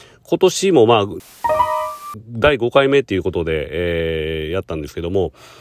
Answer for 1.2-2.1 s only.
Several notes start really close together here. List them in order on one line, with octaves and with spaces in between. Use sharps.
A#5 D#5 D6 B5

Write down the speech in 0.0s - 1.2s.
今年もまあ、